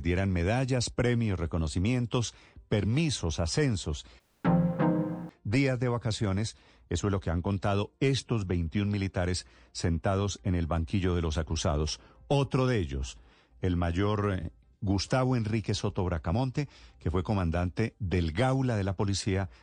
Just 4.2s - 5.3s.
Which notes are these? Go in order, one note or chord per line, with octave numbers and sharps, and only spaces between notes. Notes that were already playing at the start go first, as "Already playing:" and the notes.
B1 A#2 D#3 F3 C4
D3 E3 F3 G#3 B3 D#4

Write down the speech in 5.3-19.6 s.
días de vacaciones. Eso es lo que han contado estos 21 militares sentados en el banquillo de los acusados. Otro de ellos, el mayor eh, Gustavo Enrique Soto Bracamonte, que fue comandante del Gaula de la Policía